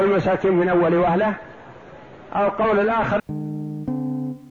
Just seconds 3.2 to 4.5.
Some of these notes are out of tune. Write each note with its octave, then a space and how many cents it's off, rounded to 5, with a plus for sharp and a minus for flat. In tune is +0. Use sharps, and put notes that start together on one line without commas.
D#3 -45 G#3 +0
D3 -45 C4 -35